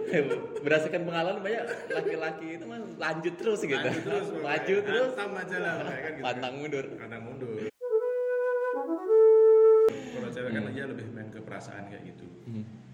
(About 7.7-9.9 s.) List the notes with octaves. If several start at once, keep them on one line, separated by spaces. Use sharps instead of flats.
B4
A4
B4
C#4
E4
F#4
A4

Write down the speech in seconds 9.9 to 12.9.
kalau cewek kan dia lebih main ke perasaan kayak gitu Hmm.